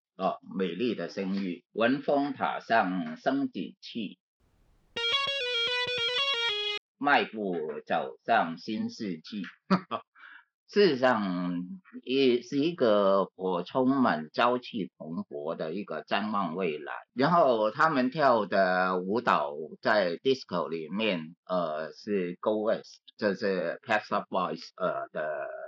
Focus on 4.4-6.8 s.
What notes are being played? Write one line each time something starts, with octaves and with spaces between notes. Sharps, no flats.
A#4
C#5
C#5
B4
A#4
B4
B4
A#4
B4
C#5
A#4
G#4